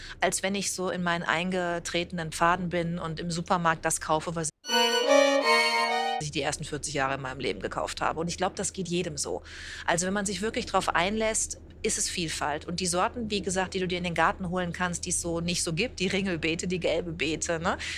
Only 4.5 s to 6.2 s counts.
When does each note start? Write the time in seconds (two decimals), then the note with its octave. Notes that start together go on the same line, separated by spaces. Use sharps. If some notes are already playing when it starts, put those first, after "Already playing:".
4.69 A#3 A#4 B4 F#6
5.06 C#4 D5 D#5
5.44 A#3 A#4 D#5 A#5 C6 C#7
5.87 D#5 F#5 G5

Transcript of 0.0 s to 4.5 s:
als wenn ich so in meinen eingetretenen Pfaden bin und im Supermarkt das kaufe, was